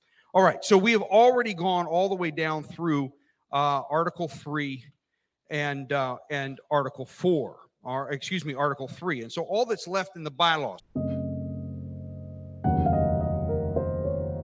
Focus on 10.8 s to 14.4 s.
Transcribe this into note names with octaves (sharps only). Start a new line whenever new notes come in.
F#2 C#3 A3 C4 D#5
F1 D#2 C#3 F#3 F#5
F5
D#5
D#5
A#4
C5
C#5